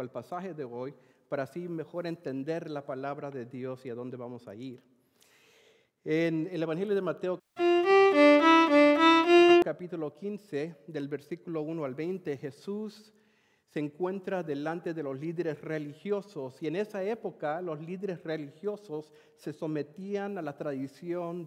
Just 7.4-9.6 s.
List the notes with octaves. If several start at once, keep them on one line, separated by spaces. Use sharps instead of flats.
F4
G4
D4
E4
D4
E4
F4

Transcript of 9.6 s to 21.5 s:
capítulo 15, del versículo 1 al 20, Jesús se encuentra delante de los líderes religiosos y en esa época los líderes religiosos se sometían a la tradición